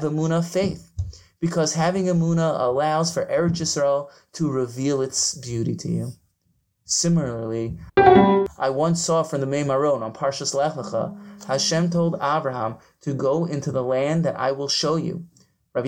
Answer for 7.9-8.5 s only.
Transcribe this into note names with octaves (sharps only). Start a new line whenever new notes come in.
G4
F#4
G3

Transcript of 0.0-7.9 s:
emuna faith, because having emuna allows for Eretz Yisrael to reveal its beauty to you. Similarly,